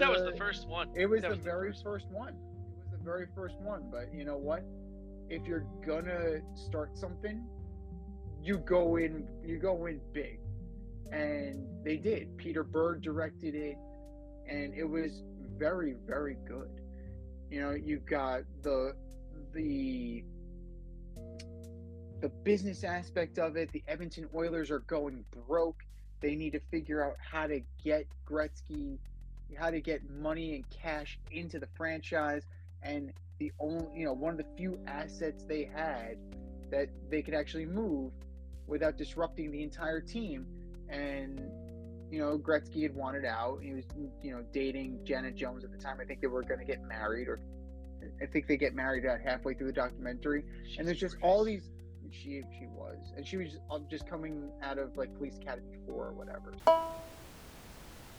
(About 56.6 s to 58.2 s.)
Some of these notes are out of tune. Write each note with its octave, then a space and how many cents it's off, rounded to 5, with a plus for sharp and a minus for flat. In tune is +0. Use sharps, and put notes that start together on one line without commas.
E4 -10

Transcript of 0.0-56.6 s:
that was the first one. it was the was the very first first one. Very first one. But you know what? if you're gonna start something, you go in you go in big. And they did. Peter Berg directed it and it was very, very good. You know, you've got the the the business aspect of it. The Edmonton Oilers are going broke. They need to figure out how to get Gretzky, how to get money and cash into the franchise. And the only, you know, one of the few assets they had that they could actually move without disrupting the entire team. And, you know, Gretzky had wanted out. He was, you know, dating Janet Jones at the time. I think they were going to get married, or I think they get married about halfway through the documentary. and there's just all these she she was, and she was just coming out of like Police Academy four or whatever.